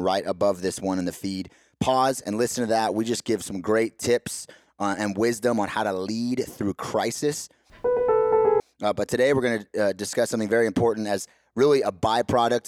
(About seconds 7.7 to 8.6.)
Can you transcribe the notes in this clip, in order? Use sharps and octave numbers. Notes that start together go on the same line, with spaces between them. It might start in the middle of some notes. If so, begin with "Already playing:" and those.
B4
B4
A4
A4
G#4